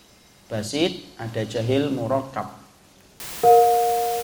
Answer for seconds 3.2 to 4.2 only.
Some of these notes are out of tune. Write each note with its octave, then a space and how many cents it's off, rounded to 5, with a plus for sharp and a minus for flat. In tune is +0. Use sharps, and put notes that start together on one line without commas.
A#4 +0 F5 +35